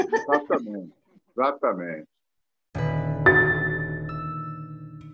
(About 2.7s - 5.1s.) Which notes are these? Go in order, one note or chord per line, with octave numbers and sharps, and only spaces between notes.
D#1 D3 B4
A6
E6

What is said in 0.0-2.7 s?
Exatamente. Exatamente.